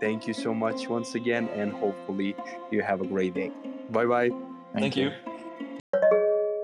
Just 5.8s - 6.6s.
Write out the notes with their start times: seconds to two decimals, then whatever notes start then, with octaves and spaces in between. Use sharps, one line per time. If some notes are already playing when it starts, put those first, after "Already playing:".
5.93 C#5
6.02 D#5
6.11 G#4